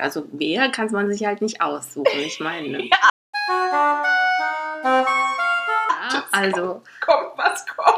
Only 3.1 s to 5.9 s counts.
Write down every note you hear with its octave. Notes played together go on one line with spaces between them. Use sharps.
G#5
F#4
D4
F#5
D#4
C4
C#6
F5
A4